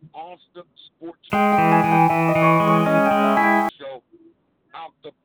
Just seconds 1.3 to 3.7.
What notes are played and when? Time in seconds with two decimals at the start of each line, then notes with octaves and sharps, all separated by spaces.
1.33 G#3 G5
1.52 G5
1.58 E3
1.72 G#5
1.84 E3
1.91 G5
2.09 E3 E5
2.28 D#5
2.35 E3
2.42 C#5
2.48 B4
2.60 G#3
2.67 C#5
2.86 C#4 D#5
3.06 G5
3.11 G#3
3.24 E5
3.36 E4 G#5
3.43 G5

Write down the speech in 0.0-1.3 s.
awesome sports